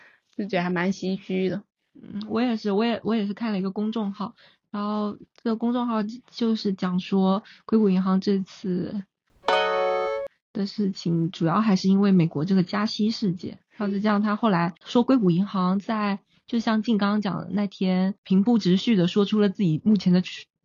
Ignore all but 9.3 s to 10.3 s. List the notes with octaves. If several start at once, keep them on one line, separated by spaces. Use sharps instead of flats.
F#3 F#4 A4 C#5 D#5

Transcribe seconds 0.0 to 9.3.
就觉得还蛮唏嘘的。嗯，我也是，我也我也是看了一个公众号，然后这个公众号就是讲说硅谷银行这次